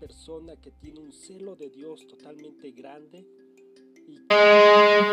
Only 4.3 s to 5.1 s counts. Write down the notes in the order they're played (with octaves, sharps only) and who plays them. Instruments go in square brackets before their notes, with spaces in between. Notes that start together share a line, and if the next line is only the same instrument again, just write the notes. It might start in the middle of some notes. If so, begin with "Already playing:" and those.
Already playing: [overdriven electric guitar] G#3